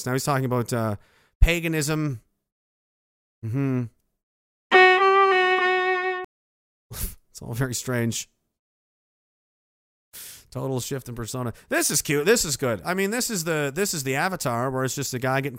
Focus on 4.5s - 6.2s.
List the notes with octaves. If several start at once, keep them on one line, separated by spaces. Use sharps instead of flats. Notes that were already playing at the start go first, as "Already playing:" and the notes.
F#4
G4
F#4
F#4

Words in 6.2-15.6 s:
it's all very strange. Total shift in persona. This is cute. This is good. I mean, this is the this is the avatar where it's just a guy getting